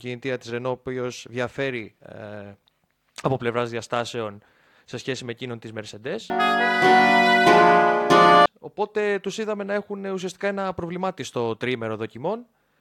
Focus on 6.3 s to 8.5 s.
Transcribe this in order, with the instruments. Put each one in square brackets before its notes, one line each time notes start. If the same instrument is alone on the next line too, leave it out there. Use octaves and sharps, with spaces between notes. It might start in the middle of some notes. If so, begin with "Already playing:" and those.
Already playing: [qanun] F#3 A#3 D4
[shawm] G#4
B4
[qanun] F#3 A#3 D4
F3 G#3 D4 G#4
[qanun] F3 G#3 D4 G#4 [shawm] D5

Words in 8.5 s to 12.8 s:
Οπότε τους είδαμε να έχουν ουσιαστικά ένα προβλημάτιστο τρίμερο δοκιμών.